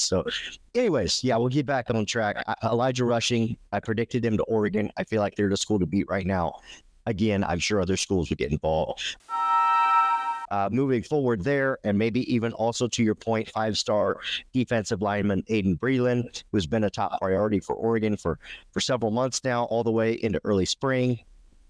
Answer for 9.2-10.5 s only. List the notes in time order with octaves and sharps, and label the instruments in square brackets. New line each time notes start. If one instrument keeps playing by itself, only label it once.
[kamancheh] G5 A#5 [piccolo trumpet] E6